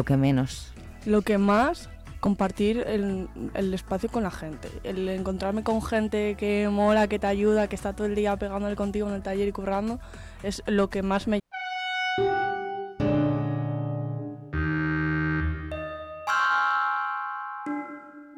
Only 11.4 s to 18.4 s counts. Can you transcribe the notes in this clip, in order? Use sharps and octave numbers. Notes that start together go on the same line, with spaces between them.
F#5
G4
A#2 D3 G#3 C#4 D4
D#2
D#5
G#5 C6 C#6 E6 F6 G6
D4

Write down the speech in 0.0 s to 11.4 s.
que menos? Lo que más, compartir el, el espacio con la gente. El encontrarme con gente que mola, que te ayuda, que está todo el día pegándole contigo en el taller y currando, es lo que más me